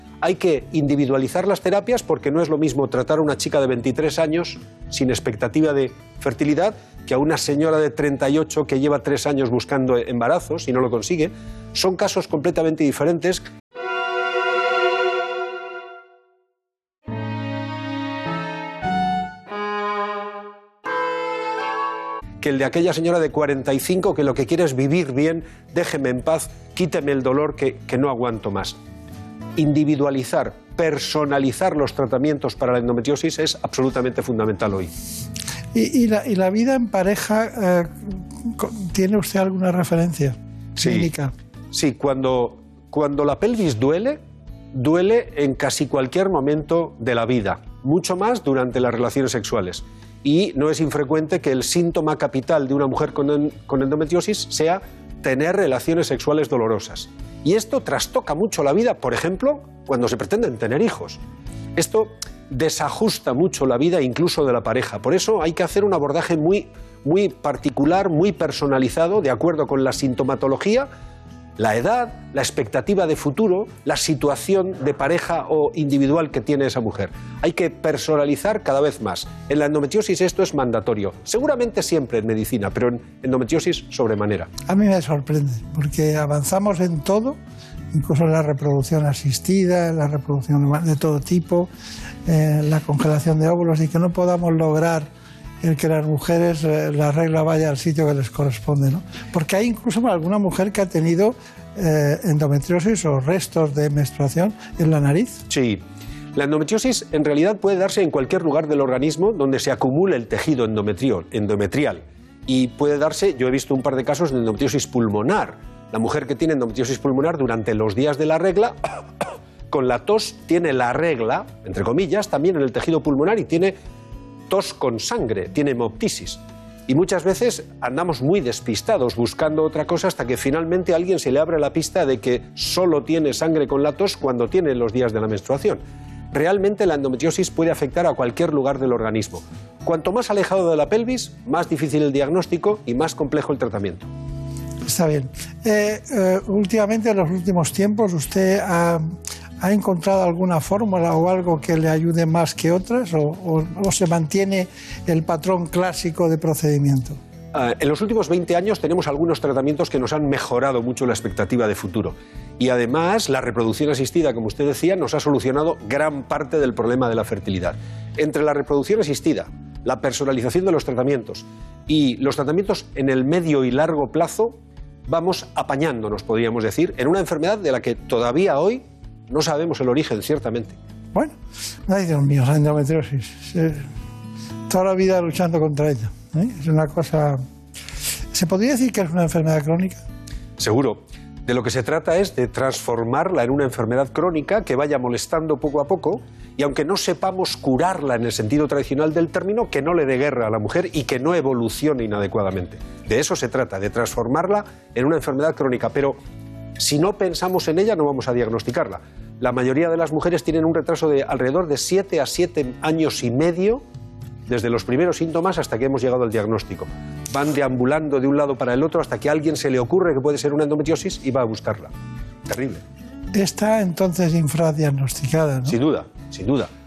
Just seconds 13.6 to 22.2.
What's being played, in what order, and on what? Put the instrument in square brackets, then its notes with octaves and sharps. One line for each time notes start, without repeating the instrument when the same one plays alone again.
[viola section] F#4 B4 F5
[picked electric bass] A2 A3 [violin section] C#4 D#4
[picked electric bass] E3 [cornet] A4
[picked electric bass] G#1 F#3 [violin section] A4 [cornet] F#5
[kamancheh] G#3
[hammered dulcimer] E3 C5 [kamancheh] A4
[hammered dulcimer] C#5 G5